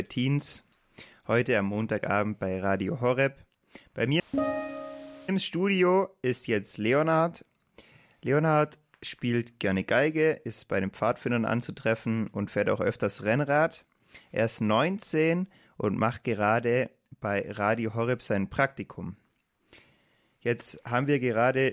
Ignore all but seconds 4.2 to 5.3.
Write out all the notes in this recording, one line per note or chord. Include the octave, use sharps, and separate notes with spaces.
C#4 D#5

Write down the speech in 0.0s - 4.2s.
Teens, heute am Montagabend bei Radio Horeb. Bei mir